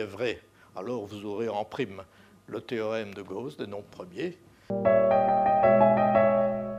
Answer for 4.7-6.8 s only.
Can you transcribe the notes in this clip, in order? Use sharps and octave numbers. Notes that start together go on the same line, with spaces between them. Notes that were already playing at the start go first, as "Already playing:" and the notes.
Already playing: A#2 G3
C#5 E5
D#5 G5
D#5 G5
D#5 G5
B2 G#3 C#5 E5
E5 G#5
D#5 G5
C#5 E5